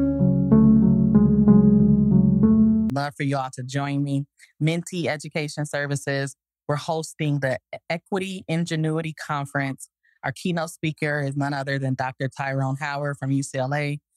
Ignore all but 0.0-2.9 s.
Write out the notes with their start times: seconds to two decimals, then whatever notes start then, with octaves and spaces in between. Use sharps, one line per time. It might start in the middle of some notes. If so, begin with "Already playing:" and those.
Already playing: D2 C#4
0.19 C#3 F#3
0.51 D2 A3
0.83 C#3 F#3
1.15 D2 G#3
1.47 C#3 F#3 G#3
1.80 D2
2.11 C#3 F#3
2.43 F2 A3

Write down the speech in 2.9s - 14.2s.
love for y'all to join me. Minty Education Services, we're hosting the Equity Ingenuity Conference. Our keynote speaker is none other than Dr. Tyrone Howard from UCLA.